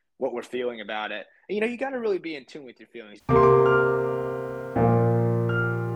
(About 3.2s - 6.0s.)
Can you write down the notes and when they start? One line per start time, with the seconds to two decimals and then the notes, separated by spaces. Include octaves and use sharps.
3.29 C3 A#3 D6
3.36 C6
3.43 D6
3.66 F6
4.76 A#2 F3 A#3
5.49 F6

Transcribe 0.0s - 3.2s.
what we're feeling about it. And, you know, you got to really be in tune with your feelings.